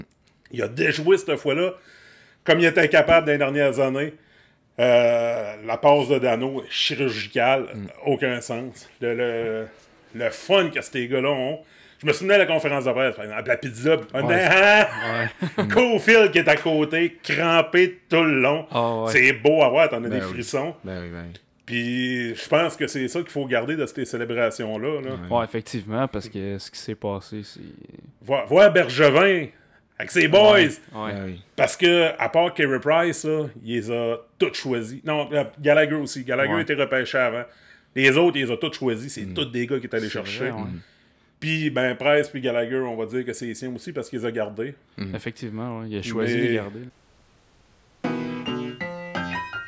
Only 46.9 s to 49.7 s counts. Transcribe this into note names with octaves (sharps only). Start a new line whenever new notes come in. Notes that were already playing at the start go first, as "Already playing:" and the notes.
B2 D#3 E3 B3
B2 D3 F7
F3 B6
F2 G6
B5 A#6 D#7
F6